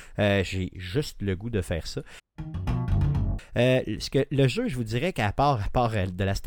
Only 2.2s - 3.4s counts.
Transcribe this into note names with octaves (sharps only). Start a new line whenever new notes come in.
D#3
F#2
B2 F3
F#1 G2
F2 D3
F1 G#2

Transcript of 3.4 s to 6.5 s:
Euh, ce que, le jeu, je vous dirais qu'à part, à part euh, The Last